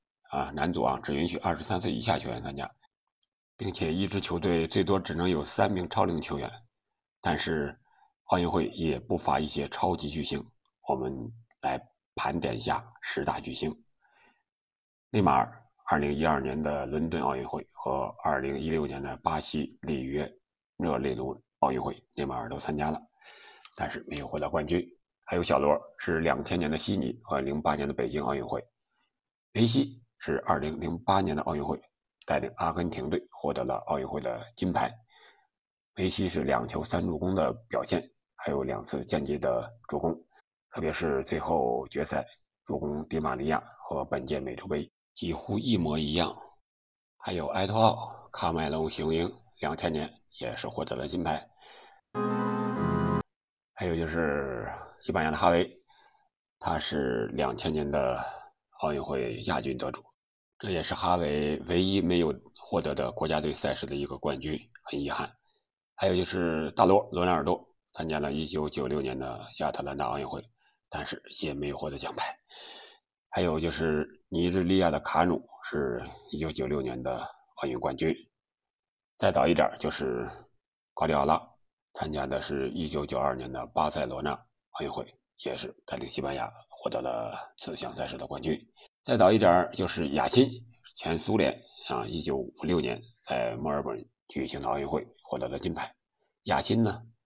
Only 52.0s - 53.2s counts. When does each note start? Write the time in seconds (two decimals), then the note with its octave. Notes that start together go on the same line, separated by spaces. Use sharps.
52.15 B2 G#3 C4 G#4
52.30 A4
52.39 B4
52.47 A4
52.75 E2 C3 F3 G#3 B4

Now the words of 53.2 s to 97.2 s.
还有就是西班牙的哈维，他是两千年的奥运会亚军得主，这也是哈维唯一没有获得的国家队赛事的一个冠军，很遗憾。还有就是大罗罗纳尔多，参加了一九九六年的亚特兰大奥运会，但是也没有获得奖牌。还有就是尼日利亚的卡努是一九九六年的奥运冠军，再早一点就是瓜迪奥拉参加的是一九九二年的巴塞罗那奥运会，也是带领西班牙获得了此项赛事的冠军。再早一点就是亚辛，前苏联啊，一九五六年在墨尔本举行的奥运会获得了金牌。亚辛呢